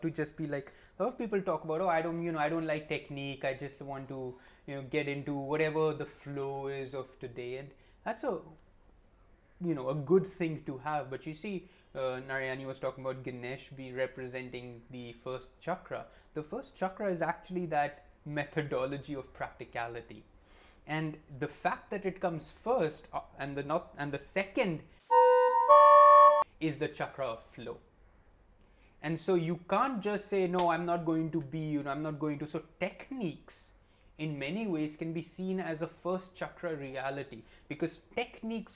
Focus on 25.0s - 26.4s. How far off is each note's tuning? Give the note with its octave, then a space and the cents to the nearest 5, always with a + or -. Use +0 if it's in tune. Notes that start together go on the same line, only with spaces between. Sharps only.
B4 +25 A#5 +0
D5 +0 A5 +40 C#6 +0